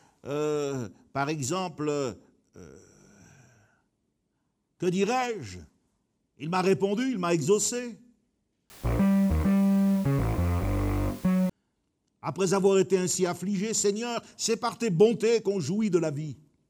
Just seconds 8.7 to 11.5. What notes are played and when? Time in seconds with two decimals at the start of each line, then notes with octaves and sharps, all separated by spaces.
8.84 A#1
8.99 G3
9.31 D#2
9.45 G3
10.05 C#3
10.19 A1
10.38 F2
10.62 G1
11.25 F#3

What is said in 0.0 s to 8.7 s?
euh, par exemple, que dirais-je? Il m'a répondu, il m'a exaucé.